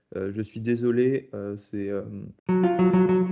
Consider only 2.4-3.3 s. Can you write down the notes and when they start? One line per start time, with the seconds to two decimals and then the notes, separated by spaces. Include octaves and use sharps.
2.49 F#3
2.64 F4
2.79 F#3
2.93 F#3
3.09 F#3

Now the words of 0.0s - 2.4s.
je suis désolé. c'est